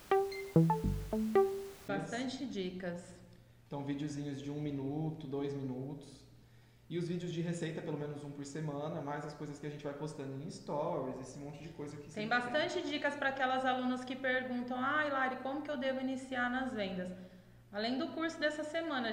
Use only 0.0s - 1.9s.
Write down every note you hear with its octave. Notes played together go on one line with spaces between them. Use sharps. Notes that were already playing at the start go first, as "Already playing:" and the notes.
G4
C7
E3
A4
G1
A3
G4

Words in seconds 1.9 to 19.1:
Teve bastante dicas. Então, videozinhos de um minuto, dois minutos. E os vídeos de receita, pelo menos um por semana, mais as coisas que a gente vai postando em stories, esse monte de coisa que Tem bastante tem. dicas para aquelas alunas que perguntam: ai, ah, Lari, como que eu devo iniciar nas vendas? Além do curso dessa semana,